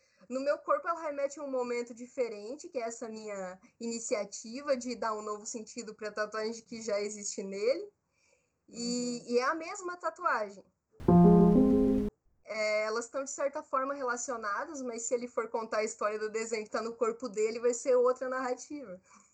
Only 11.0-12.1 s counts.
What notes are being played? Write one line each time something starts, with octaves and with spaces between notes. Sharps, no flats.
F3
G#3
G#3
C4
G#3
G#3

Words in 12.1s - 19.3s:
É, elas estão, de certa forma, relacionadas, mas se ele for contar a história do desenho que está no corpo dele, vai ser outra narrativa.